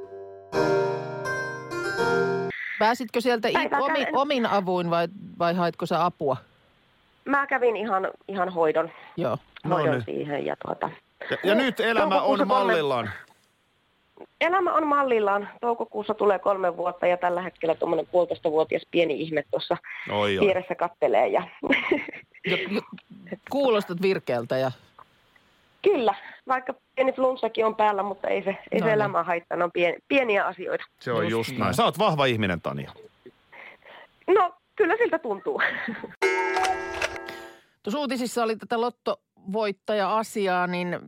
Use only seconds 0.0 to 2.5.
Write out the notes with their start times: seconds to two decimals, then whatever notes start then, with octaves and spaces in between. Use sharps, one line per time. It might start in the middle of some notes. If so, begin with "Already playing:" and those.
Already playing: G2
0.53 C3 D#3 G3 A#3
1.25 C5
1.71 F4
1.84 G4
1.98 C3 F3 A#3 A#4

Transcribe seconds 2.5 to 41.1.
Pääsitkö sieltä i- Päivää omi, käden. omin avuin vai, vai haitko sä apua? mä kävin ihan, ihan hoidon, Joo. No hoidon niin. siihen. Ja tuota, Ja, ja nyt elämä on kolme- mallillaan. Elämä on mallillaan. Toukokuussa tulee kolme vuotta ja tällä hetkellä tuommoinen puolitoista vuotias pieni ihme tuossa Oi, oi. vieressä kattelee. Ja kuulostat virkeältä ja Kyllä, vaikka pieni flunssakin on päällä, mutta ei se, ei No se niin. elämä haittaa, ne on pien, pieniä asioita. Se on Just just, näin. Sä oot vahva ihminen, Tania. No, kyllä siltä tuntuu. Tuossa uutisissa oli tätä lottovoittaja-asiaa, niin